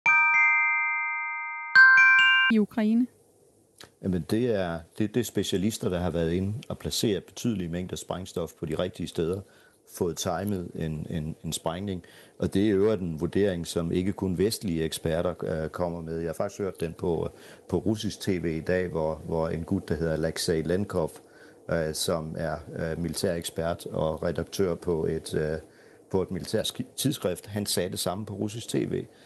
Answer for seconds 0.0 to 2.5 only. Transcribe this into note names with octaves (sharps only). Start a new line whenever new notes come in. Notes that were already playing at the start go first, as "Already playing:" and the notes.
A#5 D#6 G6 D7
C7
C6 F6 G6
D7
F7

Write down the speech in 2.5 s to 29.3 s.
i Ukraine? Jamen det er, det, det er specialister, der har været inde og placeret betydelige mængder sprængstof på de rigtige steder fået timet en, en, en sprængning. Og det er jo en vurdering, som ikke kun vestlige eksperter øh, kommer med. Jeg har faktisk hørt den på, øh, på russisk tv i dag, hvor, hvor en gut, der hedder Alexei Lenkov, øh, som er øh, militærekspert og redaktør på et, øh, på et militært tidsskrift, han sagde det samme på russisk tv,